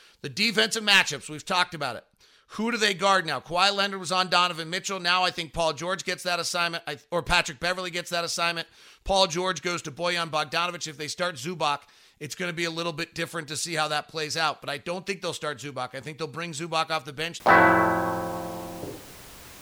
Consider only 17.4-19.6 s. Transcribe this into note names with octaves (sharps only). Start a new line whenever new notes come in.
F2 A2 F3 F#3 A3 E4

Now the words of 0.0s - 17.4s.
The defensive matchups, we've talked about it. Who do they guard now? Kawhi Leonard was on Donovan Mitchell. Now I think Paul George gets that assignment, or Patrick Beverley gets that assignment. Paul George goes to Bojan Bogdanovic If they start Zubac, it's going to be a little bit different to see how that plays out. But I don't think they'll start Zubac. I think they'll bring Zubac off the bench.